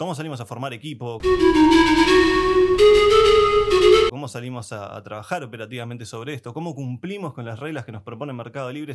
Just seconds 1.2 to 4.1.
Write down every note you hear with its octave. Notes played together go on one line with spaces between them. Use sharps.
F#4
E4
D#4
E4
D#4
E4
F#4
G#4
G#4
A4
G#4
F#4
G#4
A4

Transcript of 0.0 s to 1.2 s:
¿Cómo salimos a formar equipo?